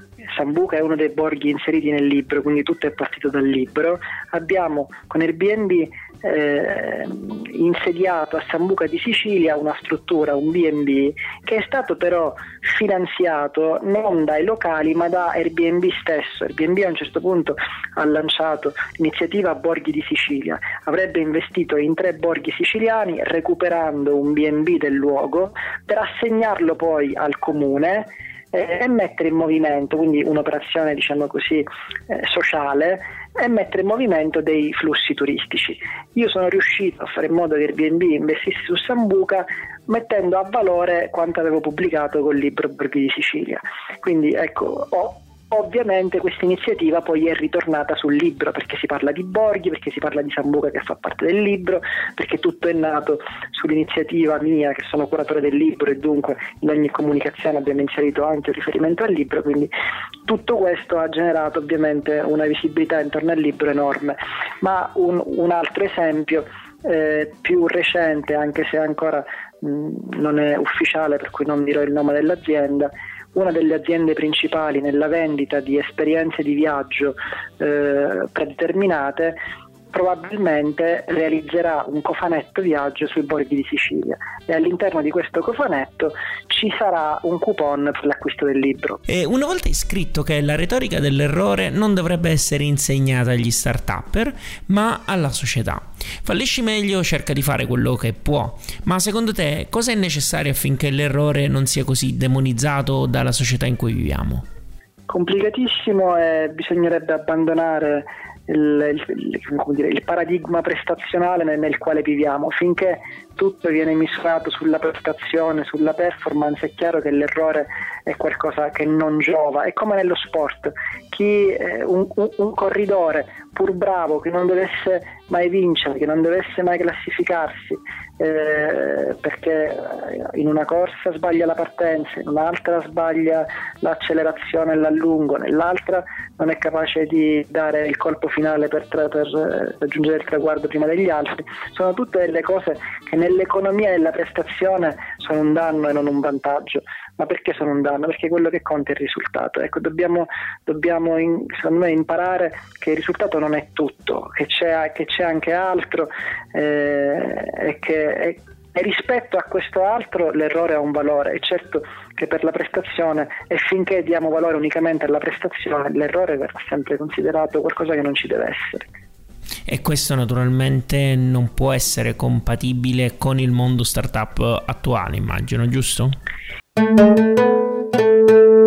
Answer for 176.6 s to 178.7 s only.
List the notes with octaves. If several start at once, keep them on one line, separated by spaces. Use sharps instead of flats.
A3
G#3
A3
B3
B3
A3
A3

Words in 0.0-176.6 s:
Sambuca è uno dei borghi inseriti nel libro, quindi tutto è partito dal libro. Abbiamo con Airbnb eh, insediato a Sambuca di Sicilia una struttura, un BB, che è stato però finanziato non dai locali ma da Airbnb stesso. Airbnb a un certo punto ha lanciato l'iniziativa Borghi di Sicilia, avrebbe investito in tre borghi siciliani recuperando un BB del luogo per assegnarlo poi al comune e mettere in movimento, quindi un'operazione diciamo così eh, sociale e mettere in movimento dei flussi turistici. Io sono riuscito a fare in modo che Airbnb investisse su Sambuca mettendo a valore quanto avevo pubblicato col libro Borghi di Sicilia. Quindi ecco, ho Ovviamente questa iniziativa poi è ritornata sul libro perché si parla di Borghi, perché si parla di Sambuca che fa parte del libro, perché tutto è nato sull'iniziativa mia che sono curatore del libro e dunque in ogni comunicazione abbiamo inserito anche un riferimento al libro, quindi tutto questo ha generato ovviamente una visibilità intorno al libro enorme. Ma un, un altro esempio eh, più recente, anche se ancora mh, non è ufficiale per cui non dirò il nome dell'azienda, una delle aziende principali nella vendita di esperienze di viaggio eh, predeterminate probabilmente realizzerà un cofanetto viaggio sui borghi di Sicilia e all'interno di questo cofanetto ci sarà un coupon per l'acquisto del libro. E una volta è scritto che la retorica dell'errore non dovrebbe essere insegnata agli start-upper, ma alla società. Fallisci meglio cerca di fare quello che può, ma secondo te cosa è necessario affinché l'errore non sia così demonizzato dalla società in cui viviamo? Complicatissimo e bisognerebbe abbandonare il, il, dire, il, paradigma prestazionale nel, nel, quale viviamo. Finché tutto viene misurato sulla prestazione, sulla performance, è chiaro che l'errore è qualcosa che non giova. È come nello sport, chi, eh, un, un, un corridore pur bravo che non dovesse mai vincere, che non dovesse mai classificarsi, eh, perché in una corsa sbaglia la partenza, in un'altra sbaglia l'accelerazione e l'allungo, nell'altra non è capace di dare il colpo finale per, tra, per eh, raggiungere il traguardo prima degli altri. Sono tutte delle cose che nell'economia della prestazione sono un danno e non un vantaggio. Ma perché sono un danno? Perché quello che conta è il risultato. Ecco, dobbiamo, dobbiamo in, secondo me imparare che il risultato non è tutto, che c'è, che c'è anche altro eh, e che e, e rispetto a questo altro l'errore ha un valore. È certo che per la prestazione e finché diamo valore unicamente alla prestazione, l'errore verrà sempre considerato qualcosa che non ci deve essere. E questo naturalmente non può essere compatibile con il mondo startup attuale, immagino, giusto?